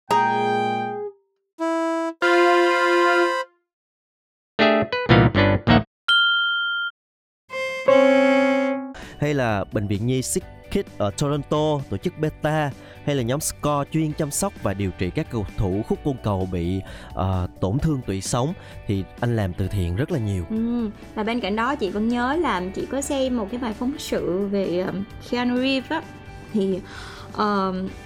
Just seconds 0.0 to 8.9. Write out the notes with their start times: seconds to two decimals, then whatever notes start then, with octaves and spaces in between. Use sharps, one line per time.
0.11 A#2 G#3 G#4 G5 A#5
1.59 E4
2.22 F4 C5 B5
4.59 A3 D4 G4 G#4 E5
4.92 B4
5.09 C2 A#2 E3 B3 D#4 F5
5.35 G1 D3 C#4 D4 B4
5.67 A#1 D#2 A#3 D#4 E5 F#5
6.08 F6 G7
7.52 C5
7.88 C4 C#4 C5 C#5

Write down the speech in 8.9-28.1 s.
hay là bệnh viện nhi Sick Kids ở Toronto, tổ chức Beta hay là nhóm Score chuyên chăm sóc và điều trị các cầu thủ khúc côn cầu bị uh, tổn thương tủy sống thì anh làm từ thiện rất là nhiều. Ừ. Và bên cạnh đó chị vẫn nhớ là chị có xem một cái bài phóng sự về um, Keanu Reeves á thì uh,